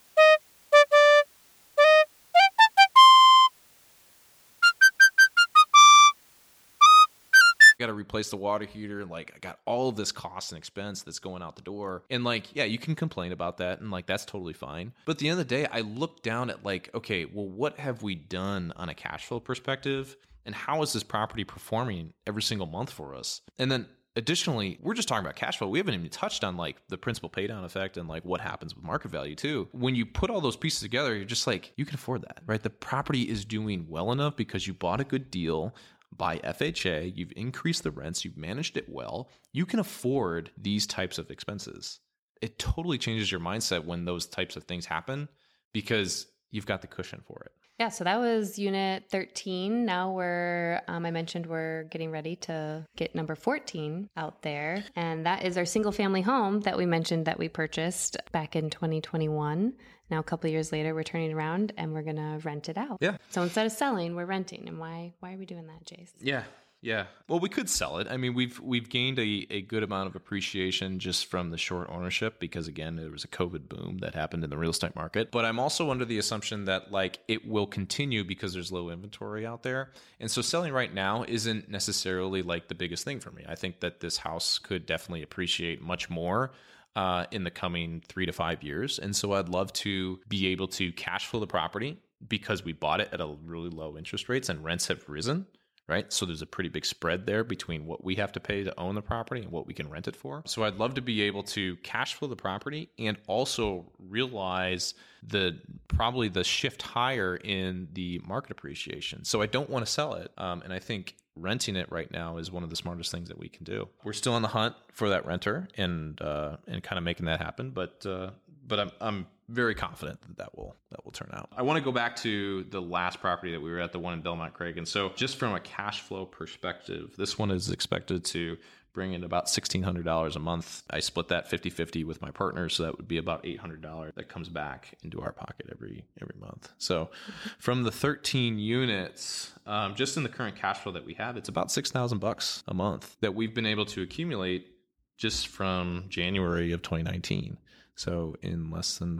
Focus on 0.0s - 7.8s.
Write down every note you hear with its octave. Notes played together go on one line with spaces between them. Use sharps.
D#5
D5
D5
D5
D#5
F5
G5
A5
G5
C6
F6
G6
G6
G6
F6
D#6
D6
D6
D#6
G6
F6
A6